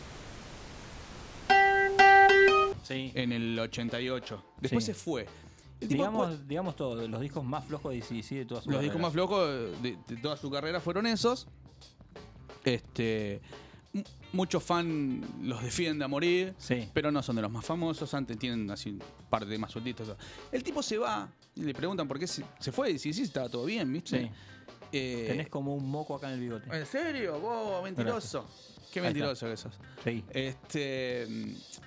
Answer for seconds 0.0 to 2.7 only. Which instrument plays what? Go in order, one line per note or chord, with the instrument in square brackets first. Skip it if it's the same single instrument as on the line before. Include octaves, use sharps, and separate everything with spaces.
[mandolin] G4
G4
G4
D#5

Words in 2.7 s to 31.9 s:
en el 88. Después Sí. se fue. El tipo Digamos, digamos todo, los discos más flojos de ACDC de toda su los carrera. discos más flojos de, de toda su carrera fueron esos. Este. Muchos fans los defienden a morir, pero no son de los más famosos. Antes tienen así un par de más sueltitos. El tipo se va y le preguntan por qué se, se fue. Y si sí, estaba todo bien, ¿viste? Sí. Eh, Tenés como un moco acá en el bigote. ¿En serio? Vos, mentiroso. Qué mentiroso que sos. Sí. Este.